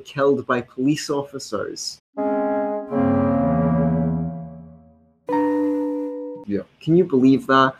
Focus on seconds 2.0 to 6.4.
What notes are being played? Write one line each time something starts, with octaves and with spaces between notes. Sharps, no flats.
G#3 C4 C#4
G2 C#3 A#3 C4
E2
D4 B4 A#5